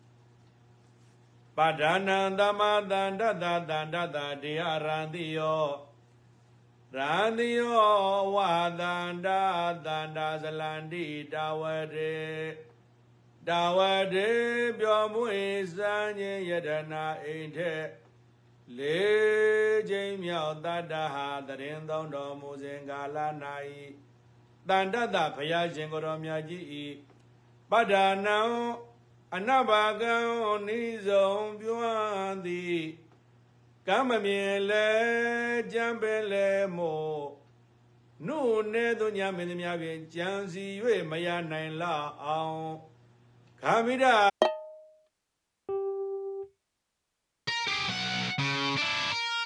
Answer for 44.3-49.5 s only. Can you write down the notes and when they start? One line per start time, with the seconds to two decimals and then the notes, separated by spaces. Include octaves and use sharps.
44.42 D#5 A5
45.69 G4
47.48 A#4
47.68 G4 G#4
47.89 B1 F#5
48.39 C#3
48.77 D4 E4
49.11 A#4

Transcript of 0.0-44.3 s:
ပဒာနံသမတန္တတတန္တတတရားရံတိယောရံတိယောဝါတန္တာတန္တာဇလန္တိတာဝရေတာဝရေပြောမွေစံခြင်းယတနာအိမ်ထက်လေးချိန်မြောက်တတ္တဟာတရင်သုံးတော်မူစဉ်ကာလ၌တန်တတဘုရားရှင်ကိုတော်မြတ်ကြီးဤပဒ္ဒါနံအနဘာကံနိဆုံးပြောသည်ကမ္မမြင်လဲကြံပဲလဲမို့နုနေသူညာမင်းများဖြင့်ကြံစီ၍မရနိုင်လောက်အောင်ခမိဒ